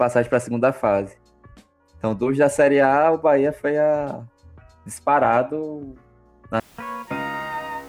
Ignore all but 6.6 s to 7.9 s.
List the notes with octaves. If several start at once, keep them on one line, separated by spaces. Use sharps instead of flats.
A#3 B4 C#5
C#2 D#4 F5 A#5 D#7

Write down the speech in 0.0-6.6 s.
passagem para a segunda fase. Então dos da Série A o Bahia foi a disparado, na